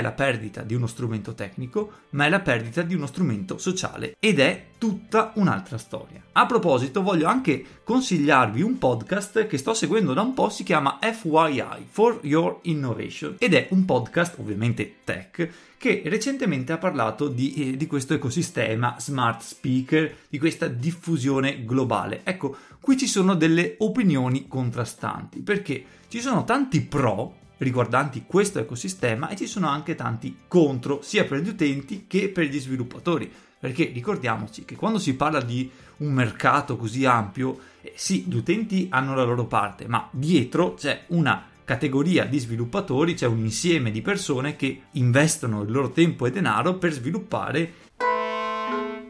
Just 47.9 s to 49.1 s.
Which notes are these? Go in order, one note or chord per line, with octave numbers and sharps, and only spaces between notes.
A3 B4 C6
C6
B3 G#4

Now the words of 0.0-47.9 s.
la perdita di uno strumento tecnico, ma è la perdita di uno strumento sociale ed è tutta un'altra storia. A proposito, voglio anche consigliarvi un podcast che sto seguendo da un po', si chiama FYI For Your Innovation ed è un podcast ovviamente tech che recentemente ha parlato di, eh, di questo ecosistema smart speaker, di questa diffusione globale. Ecco, qui ci sono delle opinioni contrastanti perché ci sono tanti pro riguardanti questo ecosistema e ci sono anche tanti contro sia per gli utenti che per gli sviluppatori perché ricordiamoci che quando si parla di un mercato così ampio eh, sì gli utenti hanno la loro parte ma dietro c'è una categoria di sviluppatori, c'è un insieme di persone che investono il loro tempo e denaro per sviluppare